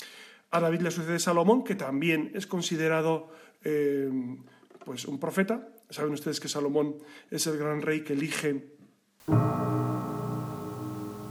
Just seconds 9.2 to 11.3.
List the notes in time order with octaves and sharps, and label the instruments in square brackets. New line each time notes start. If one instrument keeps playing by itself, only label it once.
[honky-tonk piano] B1 G#2 D#3